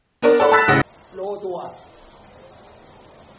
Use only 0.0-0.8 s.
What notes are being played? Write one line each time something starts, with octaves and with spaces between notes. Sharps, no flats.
B3 D4 A#4 D5
A4 D5 F#5 B5
A5 B5 E6 F#6 A6 B6
A1 C#3 F#5 A#6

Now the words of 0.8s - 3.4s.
รู้ตัว